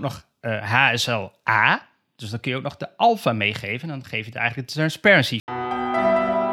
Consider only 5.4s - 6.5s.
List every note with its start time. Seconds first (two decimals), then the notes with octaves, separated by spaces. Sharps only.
5.48 B2
5.71 G5
5.93 G3 E4 E5
6.16 E5